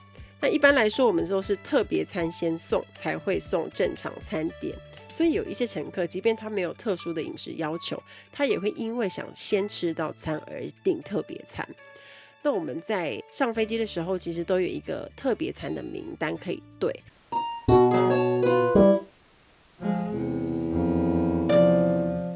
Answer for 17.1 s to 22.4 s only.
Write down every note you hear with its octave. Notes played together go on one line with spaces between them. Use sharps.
A#5
B2 F#4
F#3 G#4
C#5 A5
F4 B4
G3 E4
F3 G#3
E2 C3
F2
C3 F3 D5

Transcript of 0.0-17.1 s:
那一般来说，我们都是特别餐先送，才会送正常餐点。所以有一些乘客，即便他没有特殊的饮食要求，他也会因为想先吃到餐而订特别餐。那我们在上飞机的时候，其实都有一个特别餐的名单可以对，